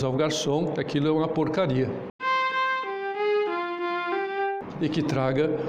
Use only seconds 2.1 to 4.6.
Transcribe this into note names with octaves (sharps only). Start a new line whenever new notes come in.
C5
C5
G4
G#4
F4
F4
G4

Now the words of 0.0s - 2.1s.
ao garçom que aquilo é uma porcaria